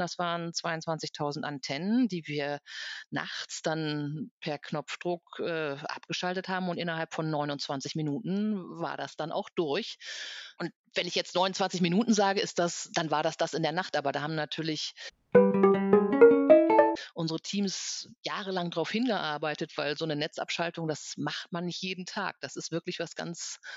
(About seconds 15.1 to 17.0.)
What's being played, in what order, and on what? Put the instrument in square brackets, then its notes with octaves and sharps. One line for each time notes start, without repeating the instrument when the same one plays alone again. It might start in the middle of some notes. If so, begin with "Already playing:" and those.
[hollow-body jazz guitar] G3 [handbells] B4
[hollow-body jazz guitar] G3
[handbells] G4
[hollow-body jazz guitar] G3
[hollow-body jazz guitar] G#3 [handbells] G#4
[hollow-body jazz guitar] C#4
[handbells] A#4
[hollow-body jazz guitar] C#4
[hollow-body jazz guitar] E4 [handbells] D#5
[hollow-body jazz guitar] A4
[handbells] D5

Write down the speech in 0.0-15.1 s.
Das waren 22.000 Antennen, die wir wir nachts dann per Knopfdruck äh, abgeschaltet haben und innerhalb von 29 Minuten war das dann auch durch. Und wenn ich jetzt 29 Minuten sage, ist das, dann war das das in der Nacht. Aber da haben natürlich